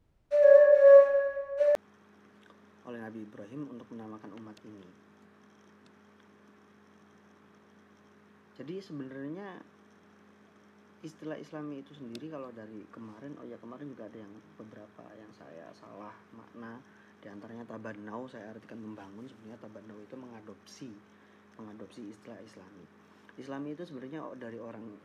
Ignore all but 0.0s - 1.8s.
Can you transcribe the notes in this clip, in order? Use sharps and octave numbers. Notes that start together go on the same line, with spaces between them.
D5
C#5
D5
C#5
D5